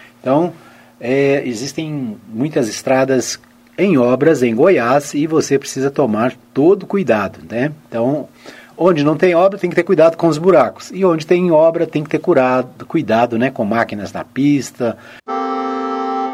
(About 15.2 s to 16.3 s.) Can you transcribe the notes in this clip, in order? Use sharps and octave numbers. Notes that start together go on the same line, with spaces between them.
A#3 C4 G4 A4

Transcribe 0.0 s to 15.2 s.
Então, é, existem muitas estradas em obras em Goiás e você precisa tomar todo cuidado, né? Então, onde não tem obra tem que ter cuidado com os buracos e onde tem obra tem que ter curado, cuidado, né, com máquinas na pista,